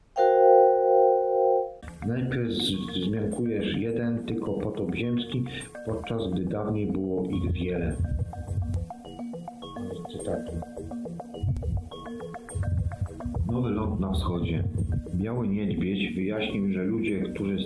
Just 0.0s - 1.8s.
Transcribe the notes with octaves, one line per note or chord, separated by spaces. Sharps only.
F#4 A#4 C5 F5 G5